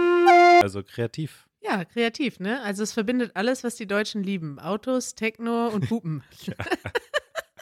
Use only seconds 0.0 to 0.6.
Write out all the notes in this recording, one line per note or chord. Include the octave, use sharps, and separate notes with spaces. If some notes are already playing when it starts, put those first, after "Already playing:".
Already playing: F4
G5
F5